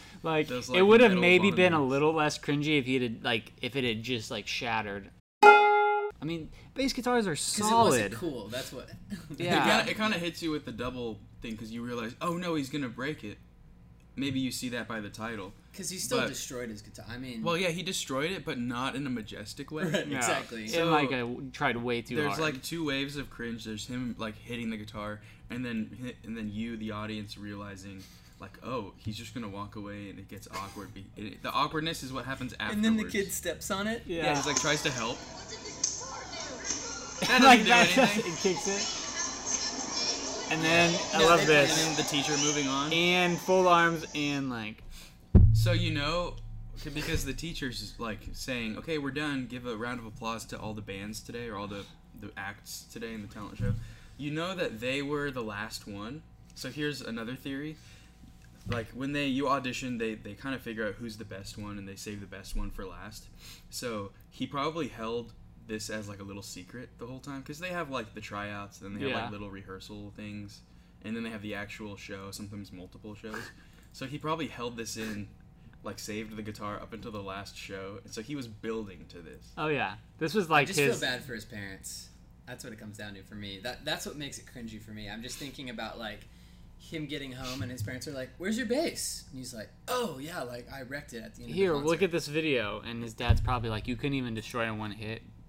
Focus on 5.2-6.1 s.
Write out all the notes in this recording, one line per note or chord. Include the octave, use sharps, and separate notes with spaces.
G#4 F5